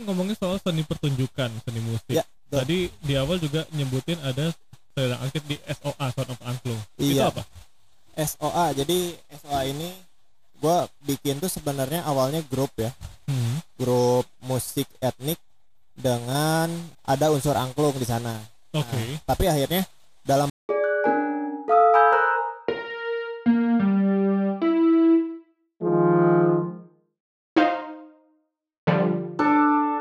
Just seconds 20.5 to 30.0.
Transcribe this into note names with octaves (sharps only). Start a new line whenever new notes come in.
G#4 D5
F#6
C#4 D4 A#4 G#5
A4 F5 D#6 E6
G#5 A#5 B5 D#6 E6 G6
A#4 C5 A#5 F#6
A#4
A#3
G3
E4
D#3 F3 G#3
D#4 C5 F5
D3 F3 G3
D4 A4